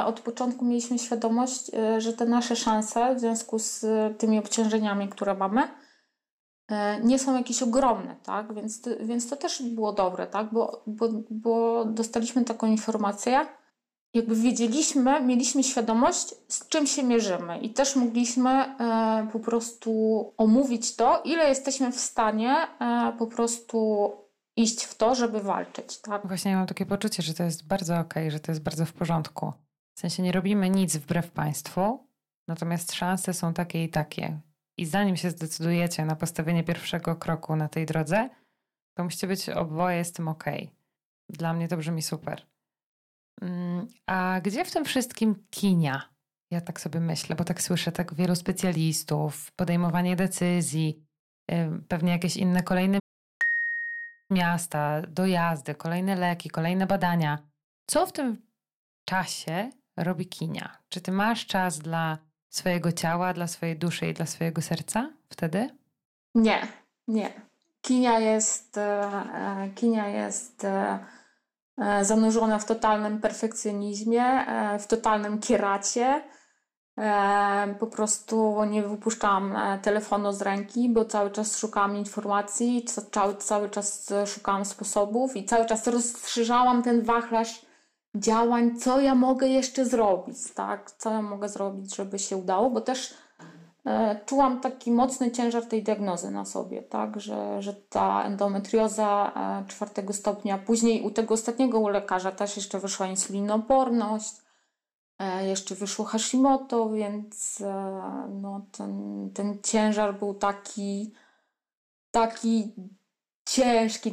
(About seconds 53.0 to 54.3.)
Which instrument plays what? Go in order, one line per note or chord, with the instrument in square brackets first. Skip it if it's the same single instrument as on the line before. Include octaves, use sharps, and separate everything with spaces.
[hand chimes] A#6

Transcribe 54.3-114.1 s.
miasta, dojazdy, kolejne leki, kolejne badania. Co w tym czasie robi kinia? Czy ty masz czas dla swojego ciała, dla swojej duszy i dla swojego serca wtedy? Nie, nie. Kinia jest, e, e, kinia jest e, zanurzona w totalnym perfekcjonizmie, w totalnym kieracie. E, po prostu nie wypuszczałam telefonu z ręki, bo cały czas szukałam informacji, cały, cały czas szukałam sposobów i cały czas rozszerzałam ten wachlarz działań, co ja mogę jeszcze zrobić, tak? Co ja mogę zrobić, żeby się udało, bo też E, czułam taki mocny ciężar tej diagnozy na sobie, tak, że, że ta endometrioza e, czwartego stopnia, później u tego ostatniego u lekarza też jeszcze wyszła insulinoporność, e, jeszcze wyszło Hashimoto, więc no, ten, ten ciężar był taki, taki ciężki